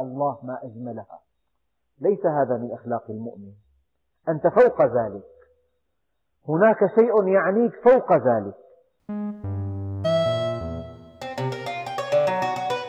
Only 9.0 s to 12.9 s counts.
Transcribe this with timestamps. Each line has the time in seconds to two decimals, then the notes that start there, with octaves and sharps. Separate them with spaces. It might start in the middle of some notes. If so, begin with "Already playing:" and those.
9.09 G#3
9.44 G2
10.05 E3 E5
10.26 A#2
10.61 E2
11.21 C4
11.38 C3
11.52 A#4
11.66 F4
11.86 G5
11.98 C#5
12.12 D3
12.27 F#3
12.42 F#4
12.56 F#4
12.70 B4